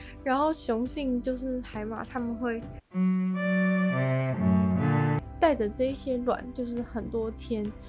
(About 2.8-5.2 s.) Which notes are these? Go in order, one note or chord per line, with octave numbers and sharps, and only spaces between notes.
F#3
F#3 D5
C3
F#2 A2
A#2 D3